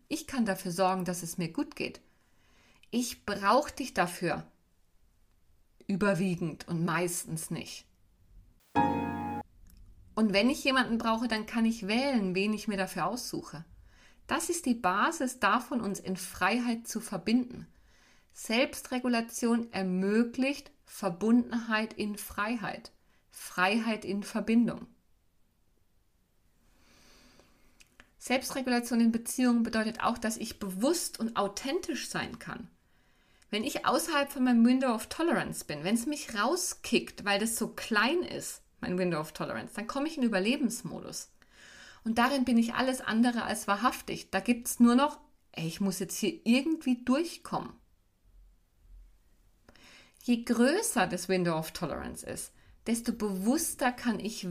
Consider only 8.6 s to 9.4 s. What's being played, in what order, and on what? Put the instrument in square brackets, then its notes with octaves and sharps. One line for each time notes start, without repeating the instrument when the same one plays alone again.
[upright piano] F#2 D3 F3 A#3 G#5 A#5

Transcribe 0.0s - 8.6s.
Ich kann dafür sorgen, dass es mir gut geht. Ich brauche dich dafür. überwiegend und meistens nicht.